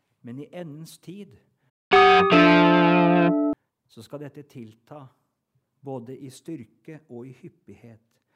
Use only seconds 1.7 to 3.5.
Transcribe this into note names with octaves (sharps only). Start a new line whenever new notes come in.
F#2 G4 F#5 D#6
F3 D4 A4 E5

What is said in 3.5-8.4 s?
så skal dette tilta, både i styrke og i hyppighet.